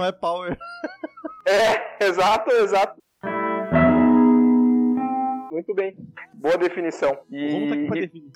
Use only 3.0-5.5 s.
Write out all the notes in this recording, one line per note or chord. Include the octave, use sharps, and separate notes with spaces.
G3 A3 E4
E2 F#3 E5
B3 D#4 G#4
C4